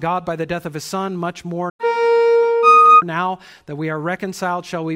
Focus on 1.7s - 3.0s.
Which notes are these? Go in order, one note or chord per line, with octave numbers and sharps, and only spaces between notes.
A#4
D#6